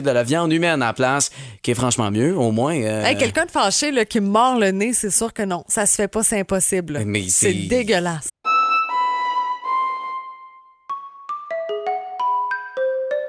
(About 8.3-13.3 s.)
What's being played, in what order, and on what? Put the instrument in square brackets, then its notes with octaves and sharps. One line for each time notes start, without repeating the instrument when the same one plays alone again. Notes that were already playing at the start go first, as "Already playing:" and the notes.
[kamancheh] E6
B5
C6
[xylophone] C#6
D6
E5
G#4
F#5
B5
G6
C5
D5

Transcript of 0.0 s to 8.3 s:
de la viande humaine à la place, qui est franchement mieux, au moins. euh, Hey, quelqu'un de fâché là, qui me mord le nez, c'est sûr que non. Ça se fait pas, c'est impossible. Mais C'est dégueulasse.